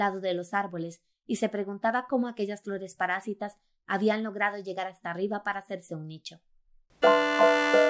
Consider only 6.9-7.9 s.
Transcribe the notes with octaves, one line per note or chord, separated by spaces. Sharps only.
D4 B4 E5 A5 C6
B4 E5 A5 C6
B4 D#5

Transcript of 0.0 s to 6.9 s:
lado de los árboles y se preguntaba cómo aquellas flores parásitas habían logrado llegar hasta arriba para hacerse un nicho.